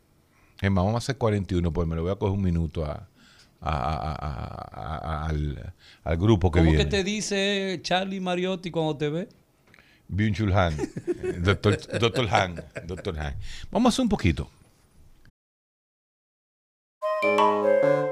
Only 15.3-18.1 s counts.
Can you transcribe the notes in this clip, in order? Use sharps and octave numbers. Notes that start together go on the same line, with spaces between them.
D#5 C6
G#2 D5 D7
D#5 A5 B5 C#6
C5 C#5
D3